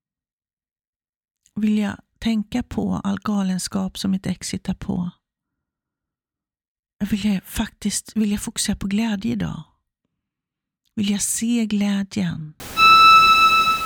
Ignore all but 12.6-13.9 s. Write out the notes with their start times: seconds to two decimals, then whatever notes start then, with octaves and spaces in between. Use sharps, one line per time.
12.77 E6